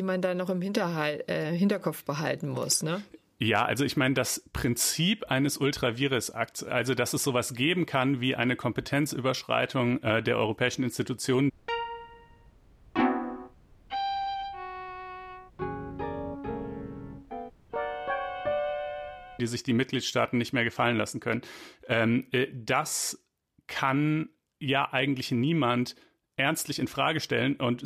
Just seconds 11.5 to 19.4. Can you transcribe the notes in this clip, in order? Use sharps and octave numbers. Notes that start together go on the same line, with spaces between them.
A#4 A#5
B3 C4 D4 E4 F#4
G5
F#4
A1 D#2 D#3 F#3 C#4 F#4 G#4
F#1 E2 G#4 A#4 D5
D1 C2 A#2 A3 A#3 G#4 A#4
B3 A4 F5 G5
A#4 C5 D5 F#5
C#5 G5
D5